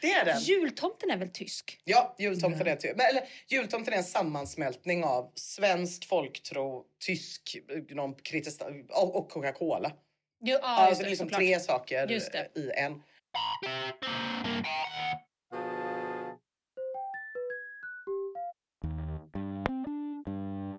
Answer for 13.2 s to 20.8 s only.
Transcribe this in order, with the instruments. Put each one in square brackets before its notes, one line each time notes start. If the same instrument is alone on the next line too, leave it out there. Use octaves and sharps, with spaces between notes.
[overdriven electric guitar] A#5 B5
G4 E5
A#3 C4
G2 A#3
G5 A#5
D#2 F#5
[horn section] B2 D3 F3 G#4 F5 A5
[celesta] C5
G5
A6
B4
G#6
F#6
G4
F5
[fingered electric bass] D#2
G2
C4
D4
G2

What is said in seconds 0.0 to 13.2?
Det är den. Jultomten är väl tysk? Ja, jultomten är typ. Eller, jultomten är en sammansmältning av svensk folktro, tysk, någon och Coca-Cola. Ja, alltså det är liksom såklart. tre saker i en.